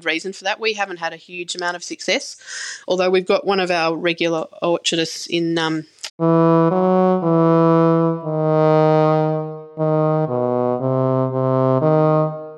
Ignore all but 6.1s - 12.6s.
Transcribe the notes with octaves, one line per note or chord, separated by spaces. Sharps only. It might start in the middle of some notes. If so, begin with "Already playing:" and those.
E3
F#3
E3
D#3
D#3
B2
C3
C3
D#3